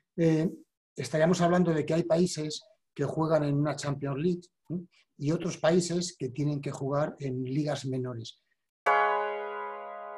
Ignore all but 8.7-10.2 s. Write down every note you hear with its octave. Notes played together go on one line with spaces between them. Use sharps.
G#3 B4 C#5 F5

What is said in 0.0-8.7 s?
eh, estaríamos hablando de que hay países que juegan en una Champions League y otros países que tienen que jugar en ligas menores.